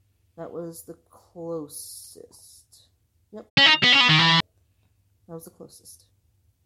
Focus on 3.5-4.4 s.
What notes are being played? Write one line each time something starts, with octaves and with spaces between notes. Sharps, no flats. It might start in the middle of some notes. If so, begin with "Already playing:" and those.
C#4
D#4
B3
C#4
B3
D#3
E3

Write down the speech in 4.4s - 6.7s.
That was the closest.